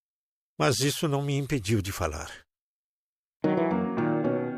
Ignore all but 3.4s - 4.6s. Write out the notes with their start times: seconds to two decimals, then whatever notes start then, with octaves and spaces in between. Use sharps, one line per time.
3.44 D#3 F#3
3.57 E3
3.71 F#2 A#3
3.97 A#2 D#3
4.24 B2 C#4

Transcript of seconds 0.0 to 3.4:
Mas isso não me impediu de falar.